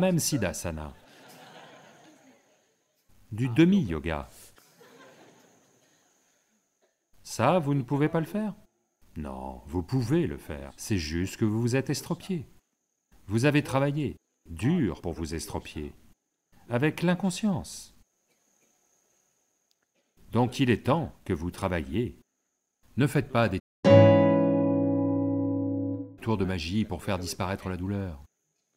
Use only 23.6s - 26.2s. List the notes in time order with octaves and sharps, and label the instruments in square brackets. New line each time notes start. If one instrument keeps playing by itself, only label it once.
[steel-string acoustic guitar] G#2 E3 C#4 B4